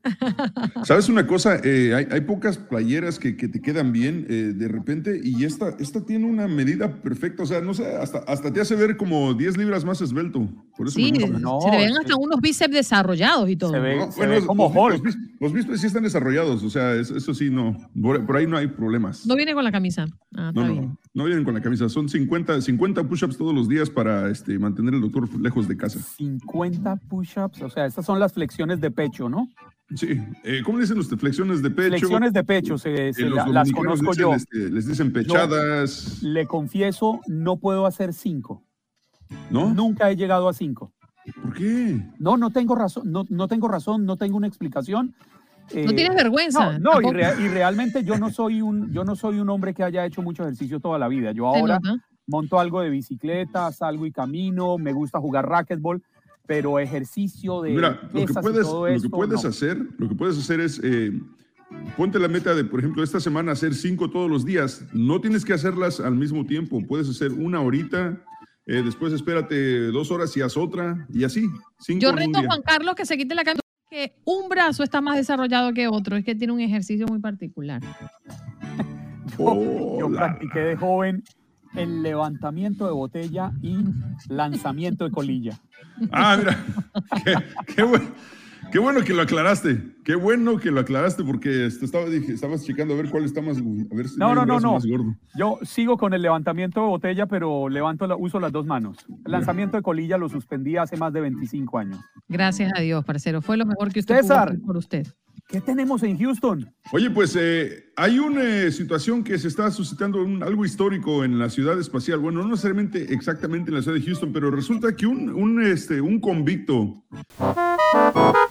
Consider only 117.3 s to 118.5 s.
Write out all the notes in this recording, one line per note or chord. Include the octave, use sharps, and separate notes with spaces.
G2 C3
F4
D#5 B5
A3 B3 D4
A2 C#3 E3 F#3 B3 C#6
G#4 A#4 B4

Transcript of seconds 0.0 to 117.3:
¿Sabes una cosa? Eh, hay, hay pocas playeras que, que te quedan bien eh, de repente y esta, esta tiene una medida perfecta. O sea, no sé, hasta, hasta te hace ver como 10 libras más esbelto. Por eso Sí, me gusta. se le ven hasta unos bíceps desarrollados y todo. Se ve, No, se bueno, ve como los, Hulk. Los, los bíceps sí están desarrollados, o sea, eso, eso sí, no. Por, por ahí no hay problemas. No viene con la camisa. Ah, está No, bien. no, no vienen con la camisa. Son 50, 50 push-ups todos los días para este, mantener al doctor lejos de casa. 50 push-ups, o sea, estas son las flexiones de pecho, ¿no? Sí. Eh, ¿Cómo dicen usted? Flexiones de pecho. Flexiones de pecho, se, Eh, se los la- las conozco dicen, yo. este, les dicen pechadas, Le confieso, no puedo hacer cinco. ¿no? Nunca he llegado a cinco. ¿Por qué? No, no tengo razón, no, no tengo razón, no tengo una explicación. Eh, No tienes vergüenza. No, no y, rea- y realmente yo no soy un, yo no soy un hombre que haya hecho mucho ejercicio toda la vida. Yo ahora nota. monto algo de bicicleta, salgo y camino, me gusta jugar racquetball, pero ejercicio de Mira, lo que puedes, todo lo que puedes no. hacer, lo que puedes hacer es eh, ponte la meta de, por ejemplo, esta semana hacer cinco todos los días. No tienes que hacerlas al mismo tiempo. Puedes hacer una horita, eh, después espérate dos horas y haz otra y así. Cinco Yo reto a. Juan Carlos que se quite la camisa. Que un brazo está más desarrollado que otro. Es que tiene un ejercicio muy particular. Oh, Yo la- practiqué de joven el levantamiento de botella y lanzamiento de colilla. Ah, mira, qué, qué bueno, qué bueno que lo aclaraste. Qué bueno que lo aclaraste porque estaba, dije, estabas checando a ver cuál está más, a ver si No, no, no, no. más gordo. Yo sigo con el levantamiento de botella, pero levanto la- uso las dos manos. El lanzamiento de colilla lo suspendí hace más de 25 años. Gracias a Dios, parcero. Fue lo mejor que usted César. pudo hacer por usted. ¿Qué tenemos en Houston? Oye, pues eh, hay una situación que se está suscitando un- algo histórico en la ciudad espacial. Bueno, no necesariamente exactamente en la ciudad de Houston, pero resulta que un, un, este, un convicto